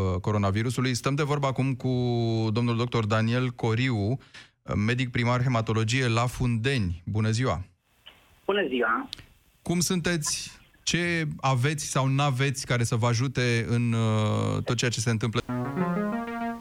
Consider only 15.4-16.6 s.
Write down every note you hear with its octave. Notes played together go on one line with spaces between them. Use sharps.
B2
C#3
F#3
F3
G#3
A#3
A#3
A#3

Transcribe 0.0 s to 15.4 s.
coronavirusului. Stăm de vorba acum cu domnul dr. Daniel Coriu, uh, medic primar hematologie la Fundeni. Bună ziua! Bună ziua! Cum sunteți? Ce aveți sau n-aveți care să vă ajute în uh, tot ceea ce se întâmplă